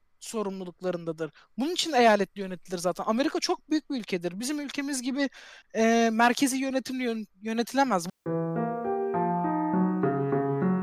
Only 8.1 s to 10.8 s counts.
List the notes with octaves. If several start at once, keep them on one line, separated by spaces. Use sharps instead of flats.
E3
A#3
G4
F3
D#4
F#3
C#3
C#3
F#3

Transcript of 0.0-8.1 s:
sorumluluklarındadır. Bunun için eyaletli yönetilir zaten. Amerika çok büyük bir ülkedir. Bizim ülkemiz gibi e, merkezi yönetimli yön- yönetilemez.